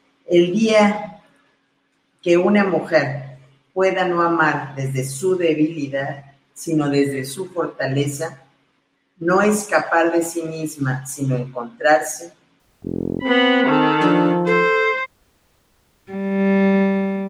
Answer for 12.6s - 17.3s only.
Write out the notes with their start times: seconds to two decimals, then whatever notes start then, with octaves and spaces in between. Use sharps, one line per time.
12.83 F1
13.22 B3 C4 B5
13.66 D#3 A4
14.01 F3 D4
14.47 A4 C5
16.12 G3